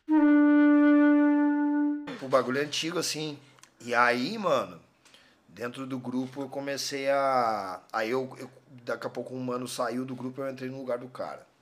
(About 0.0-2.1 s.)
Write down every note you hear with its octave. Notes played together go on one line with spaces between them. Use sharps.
D#4
D4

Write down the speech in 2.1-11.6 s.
o bagulho é antigo, assim. E aí, mano, dentro do grupo eu comecei a. Aí eu, eu- daqui a pouco um mano saiu do grupo e eu entrei no lugar do cara.